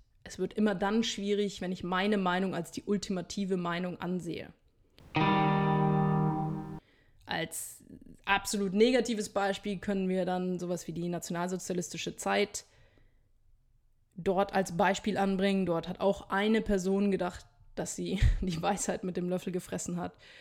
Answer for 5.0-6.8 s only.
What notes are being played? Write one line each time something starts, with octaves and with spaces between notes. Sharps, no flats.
D#3 G3